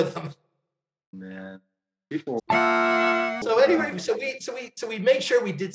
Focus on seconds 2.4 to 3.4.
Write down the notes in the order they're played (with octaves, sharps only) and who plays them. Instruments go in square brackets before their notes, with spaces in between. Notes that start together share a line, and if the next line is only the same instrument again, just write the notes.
[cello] A#3 F#5 [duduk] F4 [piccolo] E5 [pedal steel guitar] A5 E6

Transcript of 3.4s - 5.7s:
So anyway, so we so we so we made sure we did